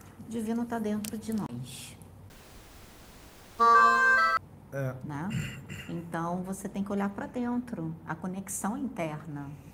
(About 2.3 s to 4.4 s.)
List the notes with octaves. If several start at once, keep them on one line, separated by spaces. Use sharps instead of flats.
A#3
C5
E5